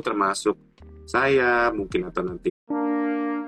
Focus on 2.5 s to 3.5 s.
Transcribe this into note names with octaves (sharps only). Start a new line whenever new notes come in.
A#3 D4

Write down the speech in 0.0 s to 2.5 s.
termasuk saya, mungkin atau nanti